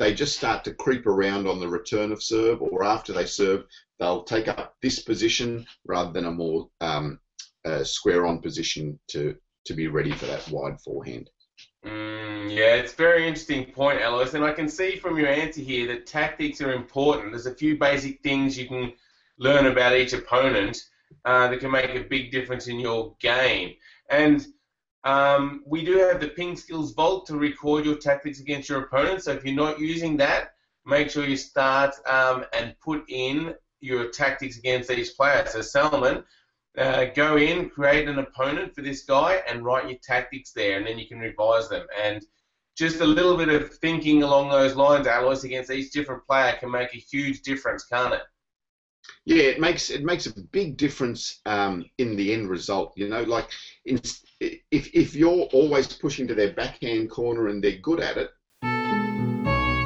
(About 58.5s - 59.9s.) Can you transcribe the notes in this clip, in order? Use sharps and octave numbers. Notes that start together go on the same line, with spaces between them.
B2 A4
G#3
B2
B1 C#5